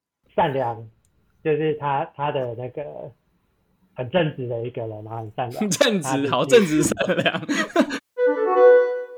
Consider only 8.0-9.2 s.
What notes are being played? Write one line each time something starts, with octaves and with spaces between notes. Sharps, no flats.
B4
D4
A4
F#4
B4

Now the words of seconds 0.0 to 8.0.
善良，就是他他的那个很正直的一个人，然后很善良， 正直，好正直善良。